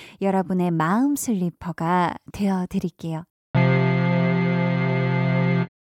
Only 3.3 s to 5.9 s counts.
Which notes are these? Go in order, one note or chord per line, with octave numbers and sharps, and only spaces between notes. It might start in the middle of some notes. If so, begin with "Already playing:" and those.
C3 F3 C7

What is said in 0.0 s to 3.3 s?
여러분의 마음 슬리퍼가 되어 드릴게요.